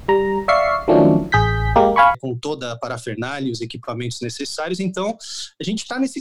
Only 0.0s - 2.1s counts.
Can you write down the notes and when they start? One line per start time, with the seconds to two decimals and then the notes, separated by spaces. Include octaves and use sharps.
0.08 G3 A#5
0.48 D5 E5 F5 C#6 C7
0.88 D#3 F3 F#3 A3 C#4 D4
1.32 A1 G#4 G6 B6
1.76 G#3 A#3 G4
1.96 F5 G#5 B5 C#6